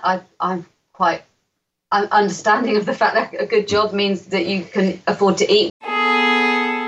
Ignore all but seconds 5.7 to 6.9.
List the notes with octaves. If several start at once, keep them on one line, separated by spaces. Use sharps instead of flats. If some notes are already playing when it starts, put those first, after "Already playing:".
B3 G#4 A4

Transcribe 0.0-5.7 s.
I, I'm quite understanding of the fact that a good job means that you can afford to eat